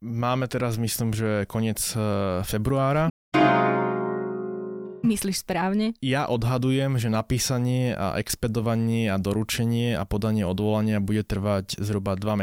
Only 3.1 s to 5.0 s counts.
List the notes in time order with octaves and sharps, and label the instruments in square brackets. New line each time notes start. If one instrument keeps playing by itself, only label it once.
[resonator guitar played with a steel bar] C3 F#3 G#3 C#4 D#4 F4